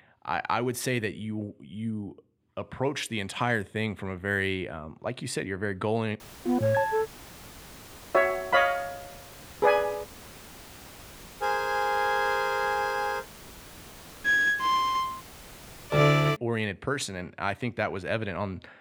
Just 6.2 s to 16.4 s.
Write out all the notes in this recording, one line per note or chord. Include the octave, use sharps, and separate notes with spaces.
B3 F4
A2 C#5
A5 G#6
A4
F#4 C#5 E5
C#5 D#5 F5 B5
G#4 B4 D5 G#5
G#4 A#4 C5 G#5
G#6
C6
D2 D3 E4 D5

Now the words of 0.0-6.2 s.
I, I would say that you you approached the entire thing from a very um, like you said you're a very goal